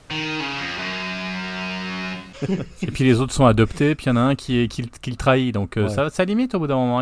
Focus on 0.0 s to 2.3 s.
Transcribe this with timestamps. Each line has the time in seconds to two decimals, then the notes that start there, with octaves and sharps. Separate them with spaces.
0.11 D#3
0.40 C#3
0.59 F2
0.78 F#2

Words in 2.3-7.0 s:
et puis les autres sont adoptés, puis il y en a un qui, est- qui, le- qui le trahit. Donc euh, Ouais. ça, ça limite au bout d'un moment.